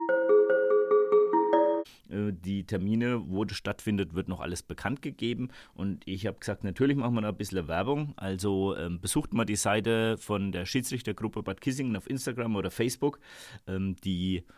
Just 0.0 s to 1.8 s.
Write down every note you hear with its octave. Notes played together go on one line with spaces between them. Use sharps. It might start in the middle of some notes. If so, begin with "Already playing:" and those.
Already playing: E4
C5
G#4
C5
G#4
G#4
G#4
E4
E4 D5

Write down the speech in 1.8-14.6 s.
Äh, die Termine, wo das stattfindet, wird noch alles bekannt gegeben. Und ich habe gesagt, natürlich machen wir da ein bisschen Werbung. Also ähm, besucht mal die Seite von der Schiedsrichtergruppe Bad Kissingen auf Instagram oder Facebook. Ähm, die